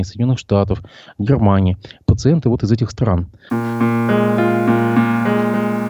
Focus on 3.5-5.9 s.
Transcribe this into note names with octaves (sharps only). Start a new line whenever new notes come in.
A#2
A#2
G#3
F4
A#2
A#2
G#3
G#3